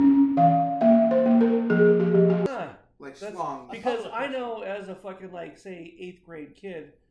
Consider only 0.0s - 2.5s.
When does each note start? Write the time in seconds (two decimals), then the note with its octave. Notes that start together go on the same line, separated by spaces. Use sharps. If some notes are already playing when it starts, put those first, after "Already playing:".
Already playing: C#4
0.37 E3 F5
0.81 A#3 E5
1.11 C5
1.26 A#3
1.41 A#4
1.70 F3 G#4
2.00 G4
2.15 F3
2.30 G4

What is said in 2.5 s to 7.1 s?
ah, like that's- schlongs. because I know as a fucking like say eighth grade kid